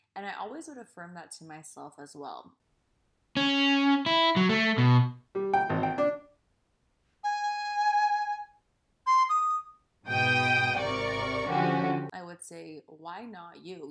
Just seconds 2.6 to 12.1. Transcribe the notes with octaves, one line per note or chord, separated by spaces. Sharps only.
C#4
E4
F#3
A3
B2
G3
G5
G#1
G5
D4
G#5
C6
D#6
G#2 B2 G5 D#6
G#1 C3 A#4 D5 C#6
D3 F3 C#4 F#4 G4